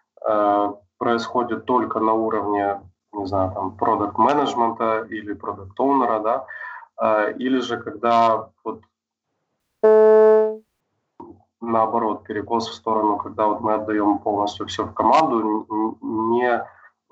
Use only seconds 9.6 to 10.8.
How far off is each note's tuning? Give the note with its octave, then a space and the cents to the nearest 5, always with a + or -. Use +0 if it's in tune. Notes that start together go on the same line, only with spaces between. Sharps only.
A3 -25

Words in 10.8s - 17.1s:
наоборот перекос в сторону, когда вот мы отдаем полностью все в команду, не